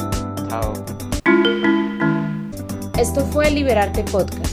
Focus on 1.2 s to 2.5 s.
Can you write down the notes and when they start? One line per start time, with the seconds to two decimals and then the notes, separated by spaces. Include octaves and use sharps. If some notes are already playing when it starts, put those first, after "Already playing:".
1.26 G#3 C#4 E4 F4
1.45 A#4
1.63 G#3 C#4 E4
2.00 D#3 G#3 C#4 E4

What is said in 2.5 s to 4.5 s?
Esto fue Liberarte Podcast